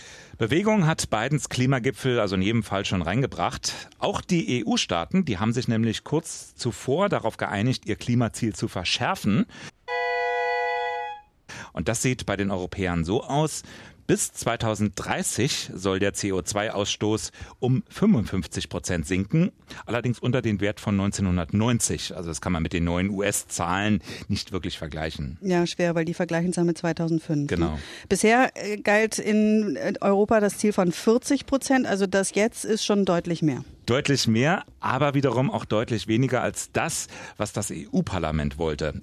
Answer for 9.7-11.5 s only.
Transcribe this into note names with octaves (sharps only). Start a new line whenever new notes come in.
B4 F5 G#5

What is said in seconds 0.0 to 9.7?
Bewegung hat Bidens Klimagipfel also in jedem Fall schon reingebracht. Auch die EU-Staaten, die haben sich nämlich kurz zuvor darauf geeinigt, ihr Klimaziel zu verschärfen.